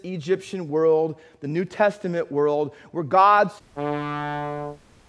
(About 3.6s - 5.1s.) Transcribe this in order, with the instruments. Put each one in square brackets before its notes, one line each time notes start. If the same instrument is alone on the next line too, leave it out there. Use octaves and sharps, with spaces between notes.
[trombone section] D3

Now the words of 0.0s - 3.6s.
Egyptian world, the New Testament world, were gods